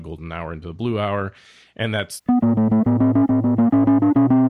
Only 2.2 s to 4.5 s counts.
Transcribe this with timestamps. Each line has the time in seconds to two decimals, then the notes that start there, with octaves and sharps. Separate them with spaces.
2.29 B3
2.42 A2 A#3
2.57 A3
2.71 A3
2.86 A2 B3
3.00 C4
3.15 C#4
3.29 A2 C4
3.44 B3
3.58 A#3
3.72 A2 C#4
3.87 C#4
4.02 D4
4.15 B2 C#4
4.30 C4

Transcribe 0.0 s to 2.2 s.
golden hour into the blue hour and that's